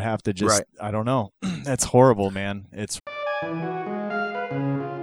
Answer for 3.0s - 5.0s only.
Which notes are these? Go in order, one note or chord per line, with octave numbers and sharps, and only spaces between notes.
D5
G#5
E3
F#4
G#3
F5
B4
C#3
F4